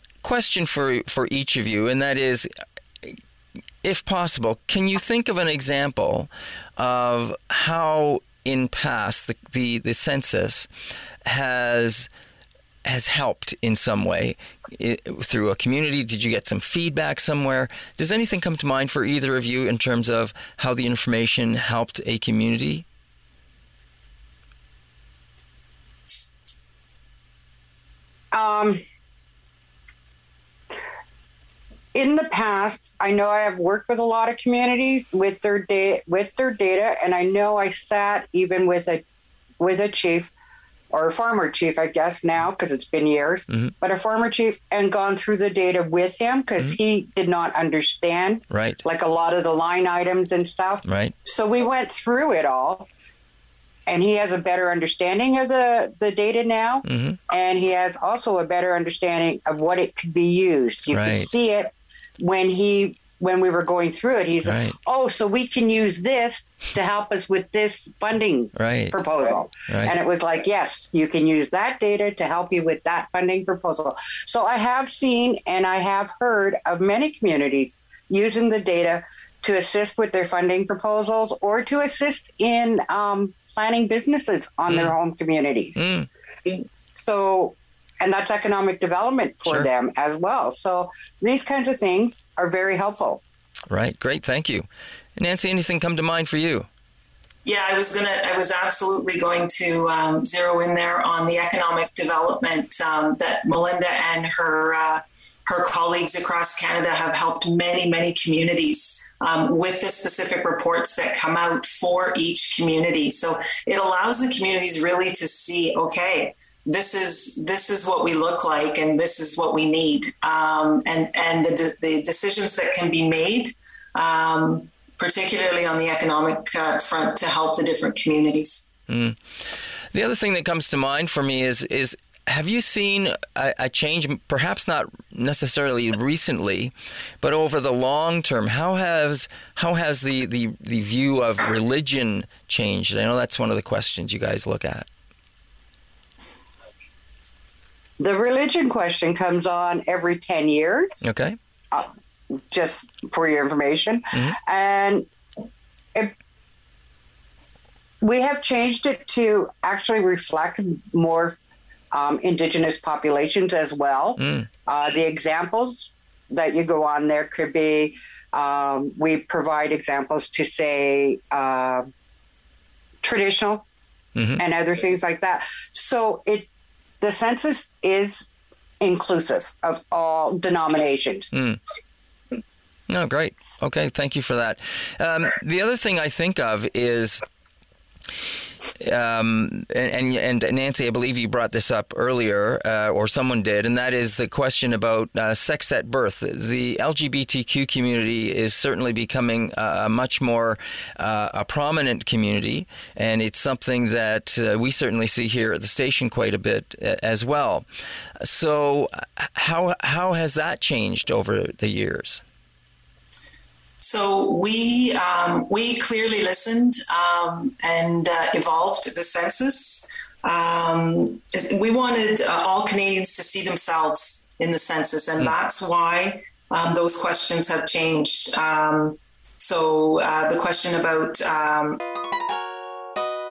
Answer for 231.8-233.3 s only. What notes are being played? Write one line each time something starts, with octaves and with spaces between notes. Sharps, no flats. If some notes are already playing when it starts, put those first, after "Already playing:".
Already playing: F4 B4 D#5
D#6
C#6
B5
A#5
F#4 A#4 C#5 G#5
F#4 B4 D#5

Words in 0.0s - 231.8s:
question for for each of you, and that is if possible, can you think of an example of how in past the, the, the census has has helped in some way it, through a community? Did you get some feedback somewhere? Does anything come to mind for either of you in terms of how the information helped a community? Um, in the past, I know I have worked with a lot of communities with their data with their data, and I know I sat even with a with a chief or a farmer chief, I guess now because it's been years, mm-hmm. but a farmer chief and gone through the data with him because mm-hmm. he did not understand right like a lot of the line items and stuff. Right. So we went through it all and he has a better understanding of the, the data now mm-hmm. and he has also a better understanding of what it could be used you right. can see it when he when we were going through it, he's right. like, "Oh, so we can use this to help us with this funding right. proposal." Right. And it was like, "Yes, you can use that data to help you with that funding proposal." So I have seen and I have heard of many communities using the data to assist with their funding proposals or to assist in um, planning businesses on mm. their home communities. Mm. So and that's economic development for sure. them as well. So these kinds of things are very helpful. Right. Great. Thank you. Nancy, anything come to mind for you? Yeah, I was gonna. I was absolutely going to um, zero in there on the economic development um, that Melinda and her uh, her colleagues across Canada have helped many, many communities um, with the specific reports that come out for each community. So it allows the communities really to see, okay, this is this is what we look like and this is what we need um, and and the, the decisions that can be made um, particularly on the economic uh, front to help the different communities mm. the other thing that comes to mind for me is is have you seen a, a, change, perhaps not necessarily recently, but over the long term? How has how has the, the, the view of religion changed? I know that's one of the questions you guys look at. The religion question comes on every 10 years. Okay. Uh, just for your information. Mm-hmm. And it, we have changed it to actually reflect more um, indigenous populations as well. Mm. Uh, the examples that you go on there could be um, we provide examples to say uh, traditional mm-hmm. and other things like that. So it the census is inclusive of all denominations. Mm. Oh, great. Okay, thank you for that. Um, the other thing I think of is um, and, and, and Nancy, I believe you brought this up earlier, uh, or someone did, and that is the question about uh, sex at birth. The LGBTQ community is certainly becoming a much more uh, a prominent community, and it's something that uh, we certainly see here at the station quite a bit uh, as well. So, how how has that changed over the years? So we um, we clearly listened um, and uh, evolved the census. Um, we wanted uh, all Canadians to see themselves in the census, and mm. that's why um, those questions have changed. Um, so uh, the question about um,